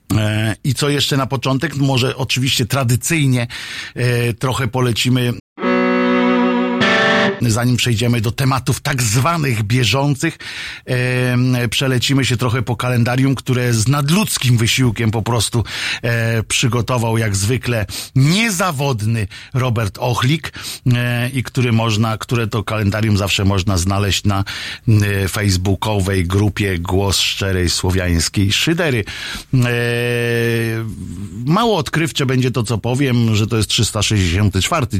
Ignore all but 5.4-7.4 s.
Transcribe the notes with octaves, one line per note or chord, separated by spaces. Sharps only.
F#3 B3
G3 A3